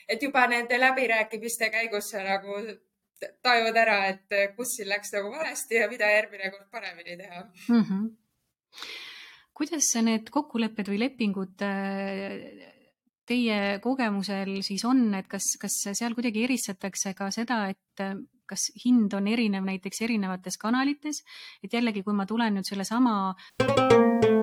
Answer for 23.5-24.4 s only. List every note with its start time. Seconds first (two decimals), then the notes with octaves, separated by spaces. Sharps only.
23.60 C4
23.68 C#4
23.77 C4
23.90 A#3
24.22 A3